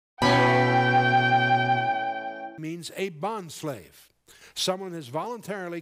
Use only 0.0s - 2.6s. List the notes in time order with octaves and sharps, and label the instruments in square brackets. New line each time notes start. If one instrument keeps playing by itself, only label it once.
[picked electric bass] B2 [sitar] E3 A3 C#4 [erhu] G5 [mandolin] B5